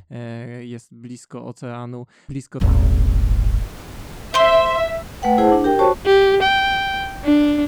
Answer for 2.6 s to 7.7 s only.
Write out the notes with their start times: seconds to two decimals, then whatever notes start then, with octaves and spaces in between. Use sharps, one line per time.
2.61 D#1 G#1
4.34 C5 E5 C6
5.22 A3 B4 F#5 G5
5.38 E4 G#4 C5 F#5 A5
5.52 D4
5.64 G4 A#4 G5
5.79 F#4 C5 C#5 A5 C#6
6.06 G4
6.43 G5
7.24 D4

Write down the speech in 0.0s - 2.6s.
e, jest blisko oceanu, blisko